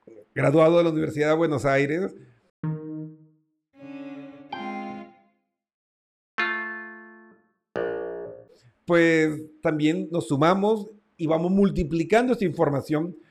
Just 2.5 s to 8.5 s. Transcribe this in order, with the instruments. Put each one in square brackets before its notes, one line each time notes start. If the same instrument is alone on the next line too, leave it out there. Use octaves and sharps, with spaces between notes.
[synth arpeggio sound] D#3
[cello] D3 C#4
[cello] G#3 F4 [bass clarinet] C4 [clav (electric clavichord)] G5
[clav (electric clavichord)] A3 F4
A#1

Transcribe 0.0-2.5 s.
graduado de la Universidad de Buenos Aires,